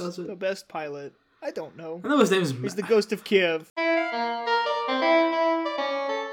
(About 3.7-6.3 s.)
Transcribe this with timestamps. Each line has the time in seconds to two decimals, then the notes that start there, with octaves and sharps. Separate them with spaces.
3.77 E4
3.96 F5
4.12 A#3
4.46 A#4
4.66 D5
4.88 C4
5.02 E4
5.32 E4
5.65 D5
5.78 C#4
6.09 A4